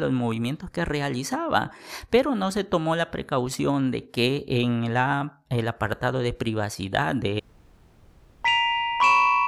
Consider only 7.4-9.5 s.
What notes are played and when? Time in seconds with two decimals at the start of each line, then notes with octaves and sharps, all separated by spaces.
8.44 A#5 B6 D7 D#7 F7
9.00 B5 C#6 D7 E7